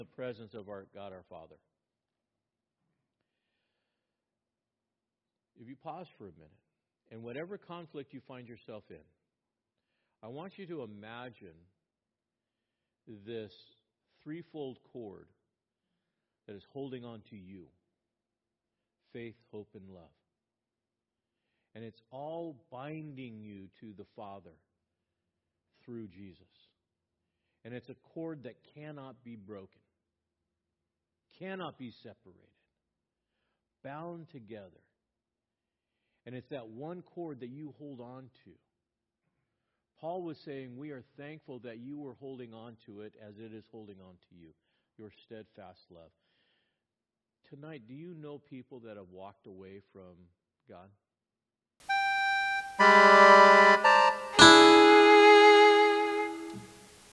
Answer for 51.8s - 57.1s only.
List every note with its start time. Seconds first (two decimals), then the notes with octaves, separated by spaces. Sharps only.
51.89 G5
52.79 G3 G#3 D5 B5
53.84 C5 D5 A5 A#5
54.39 D4 E4 G#4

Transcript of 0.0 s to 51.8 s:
the presence of our God our Father. If you pause for a minute, and whatever conflict you find yourself in, I want you to imagine this threefold cord that is holding on to you faith, hope, and love. And it's all binding you to the Father through Jesus. And it's a cord that cannot be broken, cannot be separated, bound together. And it's that one cord that you hold on to. Paul was saying, We are thankful that you were holding on to it as it is holding on to you, your steadfast love. Tonight, do you know people that have walked away from God?